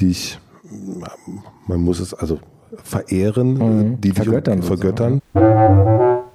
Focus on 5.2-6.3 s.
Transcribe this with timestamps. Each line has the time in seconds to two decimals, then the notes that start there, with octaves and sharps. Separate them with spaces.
5.35 G2
5.39 A2
5.54 A2
5.68 G2
5.83 A2
5.98 B2